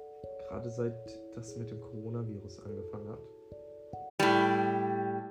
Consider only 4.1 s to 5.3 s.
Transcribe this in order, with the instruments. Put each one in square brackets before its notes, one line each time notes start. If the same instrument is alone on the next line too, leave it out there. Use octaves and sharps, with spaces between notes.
[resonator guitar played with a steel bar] A2 G3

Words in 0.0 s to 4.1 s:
gerade seit das mit dem Coronavirus angefangen hat,